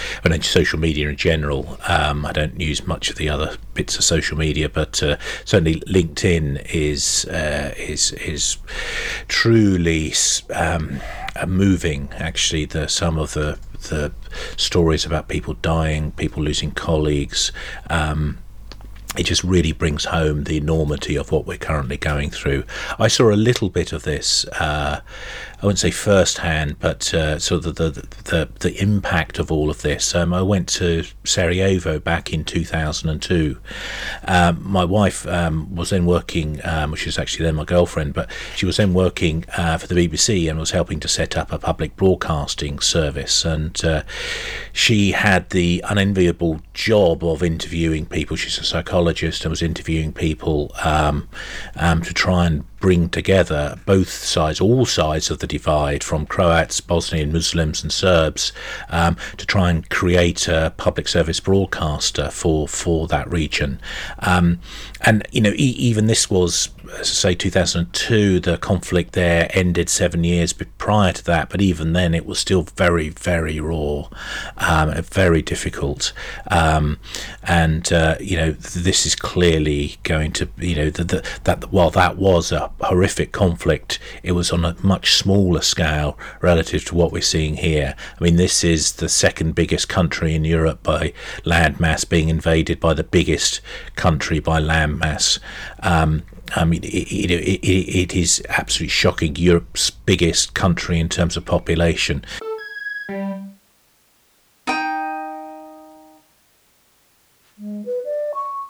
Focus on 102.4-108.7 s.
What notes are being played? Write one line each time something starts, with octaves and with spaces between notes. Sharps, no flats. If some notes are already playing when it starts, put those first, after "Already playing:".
A4
G#6
G3
D#4 G5
G#3
B4
D5
C#6